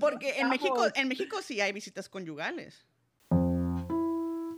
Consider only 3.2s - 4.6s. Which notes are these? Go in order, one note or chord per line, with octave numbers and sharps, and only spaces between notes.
F2
E4